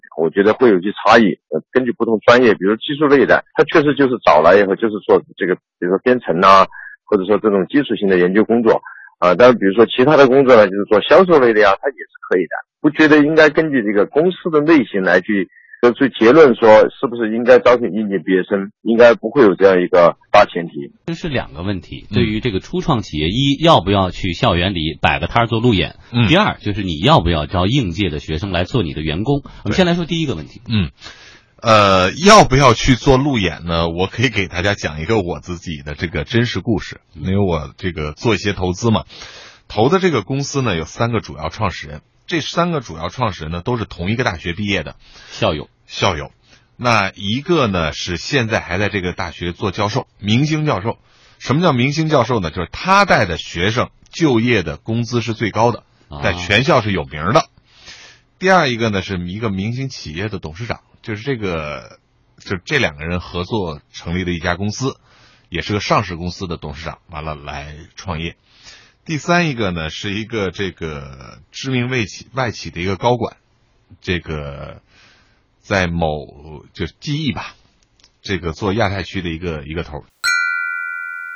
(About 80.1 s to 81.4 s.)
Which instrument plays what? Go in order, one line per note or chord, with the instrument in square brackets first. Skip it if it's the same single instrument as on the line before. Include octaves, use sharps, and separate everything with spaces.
[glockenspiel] F6 F#6 B6 D7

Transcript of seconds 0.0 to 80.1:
我觉得会有些差异。根据不同专业，比如技术类的，他确实就是找来以后就是做这个，比如说编程呐，或者说这种基础性的研究工作啊。但是比如说其他的工作呢，就是做销售类的呀，它也是可以的。不觉得应该根据这个公司的类型来去。得出结论说，是不是应该招聘应届毕业生？应该不会有这样一个大前提。这是两个问题。对于这个初创企业，一要不要去校园里摆个摊儿做路演？嗯第二就是你要不要招应届的学生来做你的员工？我们先来说第一个问题。嗯，呃，要不要去做路演呢？我可以给大家讲一个我自己的这个真实故事，因为我这个做一些投资嘛，投的这个公司呢有三个主要创始人。这三个主要创始人呢，都是同一个大学毕业的校友。校友，那一个呢是现在还在这个大学做教授，明星教授。什么叫明星教授呢？就是他带的学生就业的工资是最高的，在全校是有名的。第二一个呢是一个明星企业的董事长，就是这个，就这两个人合作成立了一家公司，也是个上市公司的董事长，完了来创业。第三一个呢，是一个这个知名外企外企的一个高管，这个在某就记忆吧，这个做亚太区的一个一个头。